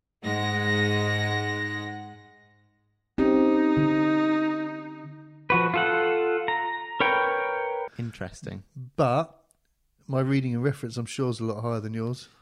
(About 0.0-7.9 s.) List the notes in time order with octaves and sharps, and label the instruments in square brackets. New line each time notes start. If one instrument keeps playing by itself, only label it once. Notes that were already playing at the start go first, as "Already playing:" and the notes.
[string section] G#2 G#3 F#5 A#6
[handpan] C4 C#4 G4 [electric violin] D#4
[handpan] D3
[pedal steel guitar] F3 F#4 B4
F4 A4 F#5
A#5
A#4 B4 C#5 G5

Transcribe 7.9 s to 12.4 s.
Interesting. But my reading and reference, I'm sure, is a lot higher than yours.